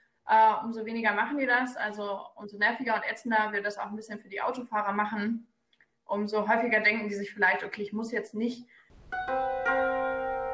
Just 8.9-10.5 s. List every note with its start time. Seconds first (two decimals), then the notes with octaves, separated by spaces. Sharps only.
9.12 F#5
9.28 C4 B4
9.65 C4 A#4